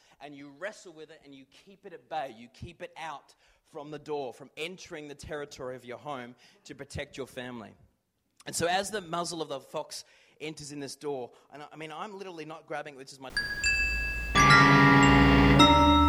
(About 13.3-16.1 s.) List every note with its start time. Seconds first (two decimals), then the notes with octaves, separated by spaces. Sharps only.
13.37 G#6
13.64 A1 G#6 E7
14.36 G2 C#3 D6 G#6 C7
14.50 D3 F6 A#6 B6
15.03 B1 F7
15.59 D#2 D4 A#5 E6 C7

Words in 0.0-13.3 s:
and you wrestle with it and you keep it at bay. You keep it out from the door, from entering the territory of your home to protect your family. And so, as the muzzle of the fox enters in this door, and I mean, I'm literally not grabbing it with just my